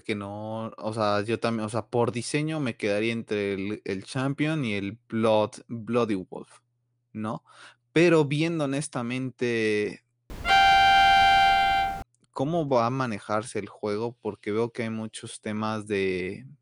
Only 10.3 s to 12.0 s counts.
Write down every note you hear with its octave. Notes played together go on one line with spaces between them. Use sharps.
F5 G5